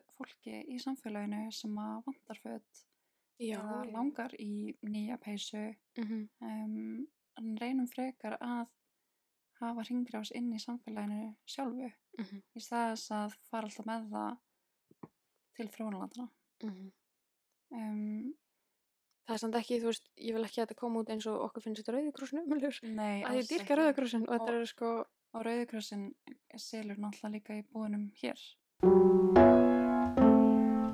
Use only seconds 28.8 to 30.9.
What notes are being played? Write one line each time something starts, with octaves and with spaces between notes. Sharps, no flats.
F#3 G3
B3 F4 C#5 E5 G#5
A3 C4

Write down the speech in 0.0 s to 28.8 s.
fólki í samfélaginu sem að vantar föt Já, eða langar í nýja peysu Mhm. um, en reynum frekar að hafa hringrás inn í samfélaginu sjálfu Mhm. í staðis að fara alltaf með það til þróunarlandana Mhm. Um, Það er samt ekki, þú veist, ég vil ekki að þetta koma út eins og okkur finnst þetta rauðikrossin umhverfur. Nei, Að ég dýrka rauðikrossin og þetta Og- er sko, og Rauðikrossin selur náttúrulega líka í búðunum hér